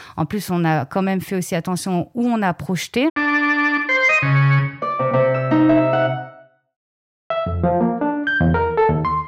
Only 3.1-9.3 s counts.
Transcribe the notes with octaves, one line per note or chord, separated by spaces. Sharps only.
D4
C5
D#5
C#3
D5
C3
C3
E6
D#4
E5
F#5
E5
F2
F3
A#3
D4
G6
E2
A#4
A4
D#2
C6